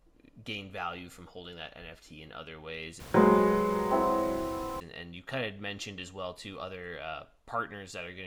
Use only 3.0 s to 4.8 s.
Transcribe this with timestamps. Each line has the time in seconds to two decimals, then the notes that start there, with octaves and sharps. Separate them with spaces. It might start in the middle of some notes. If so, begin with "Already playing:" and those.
3.14 F#3 G#3 G4 B4 C5
3.91 C4 E4 F#5